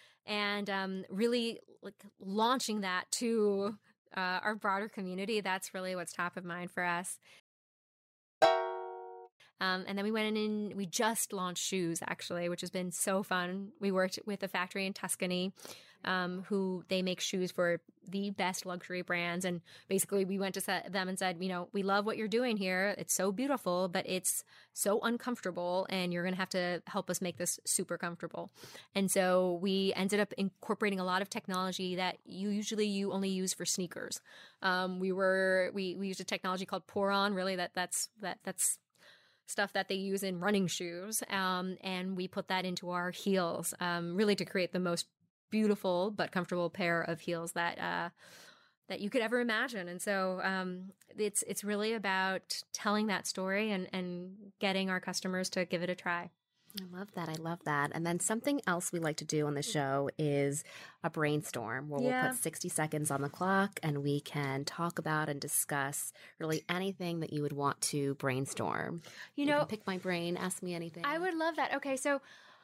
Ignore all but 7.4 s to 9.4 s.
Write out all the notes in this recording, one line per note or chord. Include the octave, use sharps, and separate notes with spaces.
F#4 A#4 E5 G5